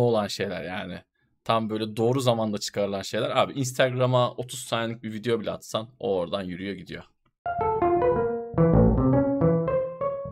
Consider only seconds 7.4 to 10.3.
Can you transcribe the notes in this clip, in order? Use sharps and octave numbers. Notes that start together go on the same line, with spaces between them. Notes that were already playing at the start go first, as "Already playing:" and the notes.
F5
A4
F4
B4
A#3
E3
A1
C3
C#4
E3
C5
C#5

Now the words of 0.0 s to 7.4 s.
olan şeyler yani. Tam böyle doğru zamanda çıkarılan şeyler. Abi Instagram'a 30 saniyelik bir video bile atsan o oradan yürüyor gidiyor.